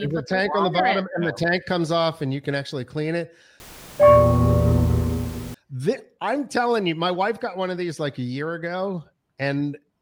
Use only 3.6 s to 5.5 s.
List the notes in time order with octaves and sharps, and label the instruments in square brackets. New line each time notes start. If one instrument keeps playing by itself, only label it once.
[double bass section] A1 E2 A#2 [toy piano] D5 G5 C#6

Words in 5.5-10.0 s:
Thi- I'm telling you, my wife got one of these like a year ago, and